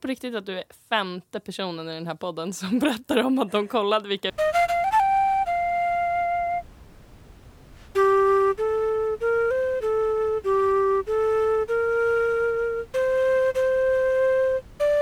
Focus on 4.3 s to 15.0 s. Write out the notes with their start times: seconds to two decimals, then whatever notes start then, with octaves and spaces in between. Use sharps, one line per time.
4.38 D#5
4.54 F5
4.69 F5
4.84 G5
4.92 A5
5.00 G5
5.46 F5
7.95 G4
8.58 A4
9.21 A#4
9.51 C5
9.82 A4
10.44 G4
11.07 A4
11.68 A#4
12.94 C5
13.55 C5
14.80 D5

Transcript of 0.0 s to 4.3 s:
på riktigt att du är femte personen i den här podden som berättar om att de kollade vilka